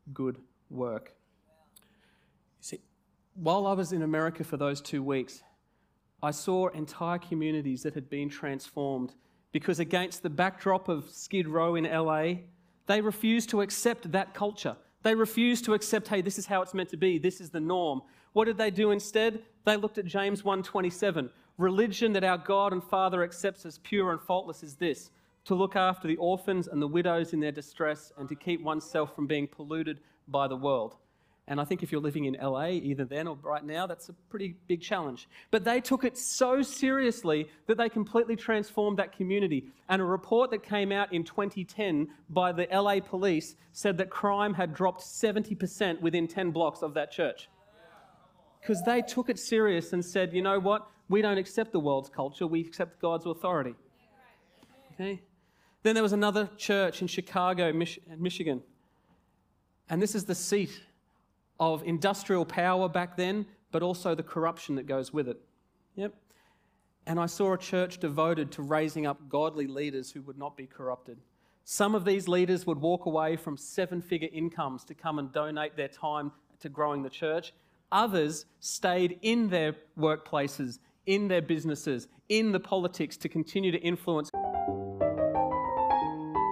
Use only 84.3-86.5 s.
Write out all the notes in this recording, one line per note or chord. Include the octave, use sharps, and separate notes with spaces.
G3 G5
F#5
F5 G5
G2
D#3 D5 E5
C#5 D#5
C4 G5 A5
B5
C4 A#5
A5
G#5 A#5
D#3
G3 A5 B5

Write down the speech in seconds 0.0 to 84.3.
good work. You see, while I was in America for those two weeks, I saw entire communities that had been transformed because, against the backdrop of Skid Row in LA, they refused to accept that culture. They refused to accept, hey, this is how it's meant to be, this is the norm. What did they do instead? They looked at James 1:27. Religion that our God and Father accepts as pure and faultless is this: to look after the orphans and the widows in their distress and to keep oneself from being polluted by the world. And I think if you're living in LA, either then or right now, that's a pretty big challenge. But they took it so seriously that they completely transformed that community. And a report that came out in 2010 by the LA police said that crime had dropped 70% within 10 blocks of that church. Because they took it serious and said, you know what? We don't accept the world's culture, we accept God's authority. Okay? Then there was another church in Chicago, Mich- Michigan. And this is the seat of industrial power back then, but also the corruption that goes with it. Yep. And I saw a church devoted to raising up godly leaders who would not be corrupted. Some of these leaders would walk away from seven figure incomes to come and donate their time to growing the church. Others stayed in their workplaces, in their businesses, in the politics to continue to influence